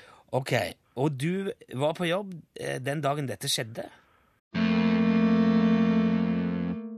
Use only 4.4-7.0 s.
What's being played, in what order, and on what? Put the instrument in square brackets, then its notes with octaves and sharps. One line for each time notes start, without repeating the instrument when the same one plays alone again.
[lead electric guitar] F2 [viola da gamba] A3 A#3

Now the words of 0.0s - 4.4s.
Ok, og du var på jobb eh, den dagen dette skjedde?